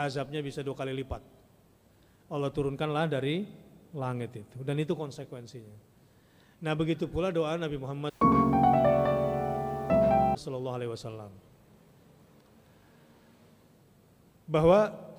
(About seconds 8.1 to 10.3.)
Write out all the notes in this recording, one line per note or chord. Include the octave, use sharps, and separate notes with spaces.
D2 C#3 F#3 A#3 C#6
C#6
G5
F#5
E5
D5
D5
C#2 B2 F#3 B3 E5
G5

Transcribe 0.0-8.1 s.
azabnya bisa dua kali lipat. Allah turunkanlah dari langit itu. Dan itu konsekuensinya. Nah begitu pula doa Nabi Muhammad